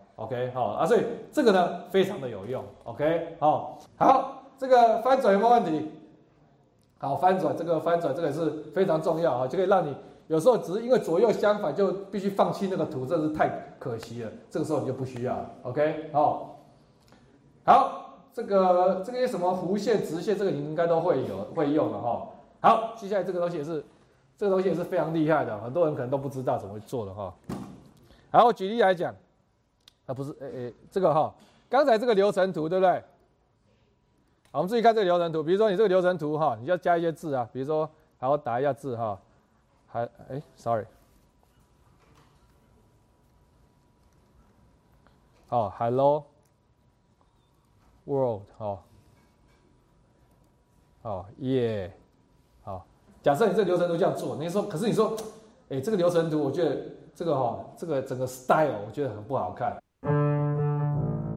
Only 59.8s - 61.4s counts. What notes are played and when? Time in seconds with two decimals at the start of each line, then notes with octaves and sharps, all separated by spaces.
60.04 D3
60.54 D3
60.92 A1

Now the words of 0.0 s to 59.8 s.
，OK 好啊，所以 这个呢非常的有用，OK 好，好，这个翻转有没有问题？好，翻转这个翻转这个是非常重要啊，就可以让你有时候只是因为左右相反就必须放弃那个图，真是太可惜了。这个时候你就不需要了。OK，好，好，这个这个些什么弧线、直线，这个你应该都会有会用的哈。好，接下来这个东西也是，这个东西也是非常厉害的，很多人可能都不知道怎么做的哈。好，举例来讲，啊不是，诶诶，这个哈，刚才这个流程图对不对？好，我们注意看这个流程图。比如说你这个流程图哈，你要加一些字啊。比如说，好，我打一下字哈。还，哎，sorry。好，hello world，好，好耶，好。假设你这个流程图这样做，你说，可是你说，哎，这个流程图，我觉得 这个哈，这个整个 style 我觉得很不好看。